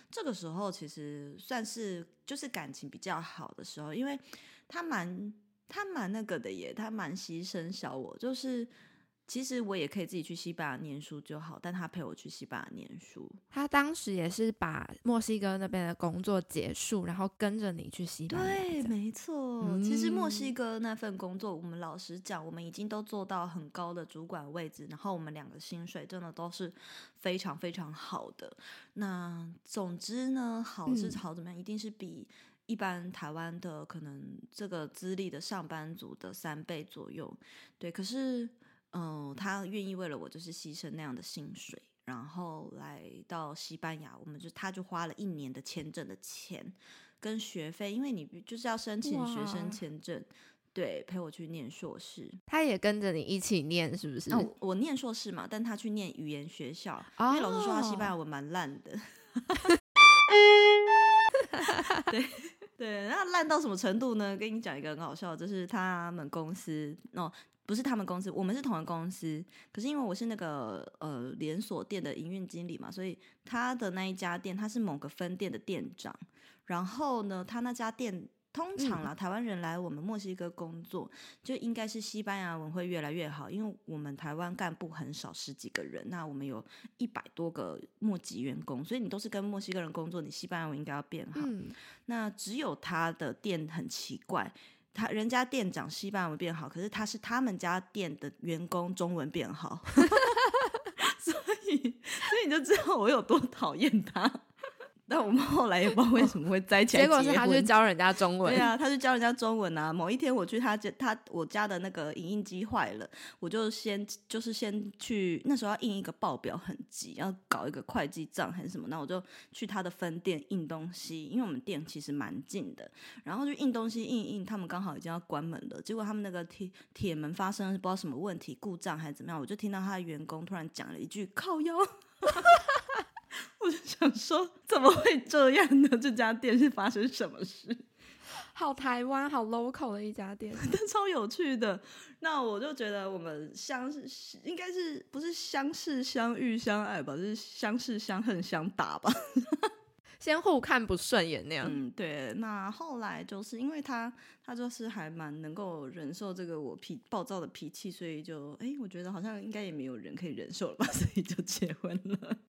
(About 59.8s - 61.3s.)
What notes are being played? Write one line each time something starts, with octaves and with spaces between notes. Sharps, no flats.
D6
G#4
A5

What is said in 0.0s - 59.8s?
这个时候其实算是就是感情比较好的时候，因为他蛮他蛮那个的耶，他蛮牺牲小我，就是。其实我也可以自己去西班牙念书就好，但他陪我去西班牙念书。他当时也是把墨西哥那边的工作结束，然后跟着你去西班牙。对，没错。嗯。其实墨西哥那份工作，我们老实讲，我们已经都做到很高的主管位置，然后我们两个薪水真的都是非常非常好的。那总之呢，好是好怎么样，嗯，一定是比一般台湾的可能这个资历的上班族的三倍左右。对，可是。嗯，他愿意为了我就是牺牲那样的薪水，然后来到西班牙，我们就他就花了一年的签证的钱跟学费，因为你就是要申请学生签证，对，陪我去念硕士，他也跟着你一起念，是不是？哦，我念硕士嘛，但他去念语言学校，哦、因为老师说，他西班牙文蛮烂的，